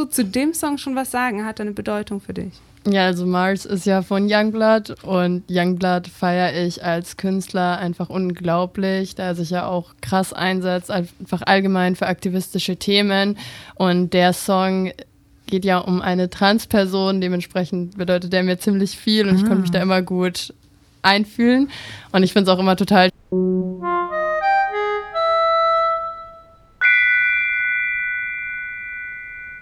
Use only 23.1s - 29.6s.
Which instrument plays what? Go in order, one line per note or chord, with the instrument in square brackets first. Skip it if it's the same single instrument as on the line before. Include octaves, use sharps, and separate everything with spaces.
[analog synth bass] F#3
[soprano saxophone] F4
D#5
G5
G#4
E5
[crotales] F#6 B6 C7 D7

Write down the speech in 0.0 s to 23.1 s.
du zu dem Song schon was sagen? Hat er eine Bedeutung für dich? Ja, also Mars ist ja von Youngblood und Youngblood feiere ich als Künstler einfach unglaublich, da er sich ja auch krass einsetzt, einfach allgemein für aktivistische Themen. Und der Song geht ja um eine Transperson, dementsprechend bedeutet der mir ziemlich viel und ah. ich konnte mich da ah. immer gut einfühlen. Und ich finde es auch immer total